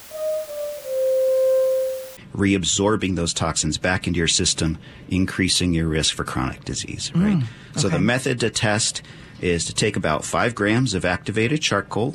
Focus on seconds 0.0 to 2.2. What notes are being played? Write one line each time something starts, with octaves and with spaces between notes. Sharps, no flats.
D#5
D5
C5